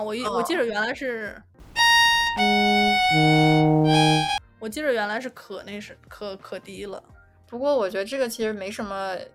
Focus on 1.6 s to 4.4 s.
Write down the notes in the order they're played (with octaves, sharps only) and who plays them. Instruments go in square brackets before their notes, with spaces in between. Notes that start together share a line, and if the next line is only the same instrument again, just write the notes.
[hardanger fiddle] A#5
[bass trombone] G#3 [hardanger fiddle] F#5
[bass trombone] D#3
[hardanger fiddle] G5 G#5